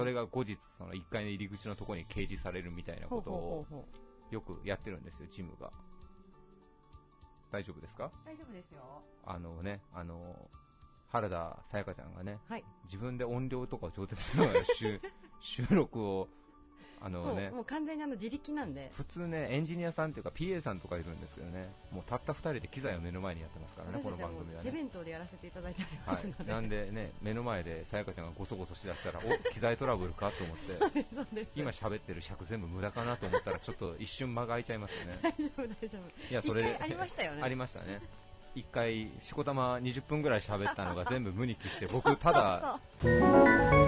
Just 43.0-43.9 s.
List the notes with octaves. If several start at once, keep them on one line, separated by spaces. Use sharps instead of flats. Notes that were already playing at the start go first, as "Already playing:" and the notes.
D#2 A#2 B4 A#6
F#3 G3 B3 C#4 D4 F#4
C4 C#4 E4 F#4 A4
A#3 B5 F#6 A6 B6
G#1 B4 G#5
G1 D#2 D3 C#5 C#6 C#7